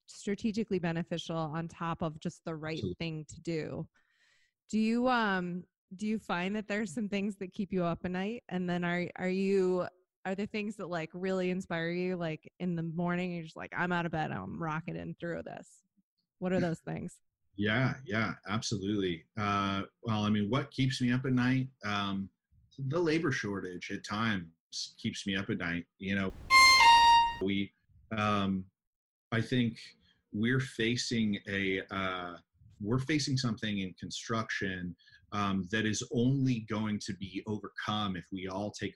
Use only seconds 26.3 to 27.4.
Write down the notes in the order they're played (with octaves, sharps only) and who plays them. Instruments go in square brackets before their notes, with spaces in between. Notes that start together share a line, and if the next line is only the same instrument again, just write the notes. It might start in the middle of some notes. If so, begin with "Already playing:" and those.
[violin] C6
A#5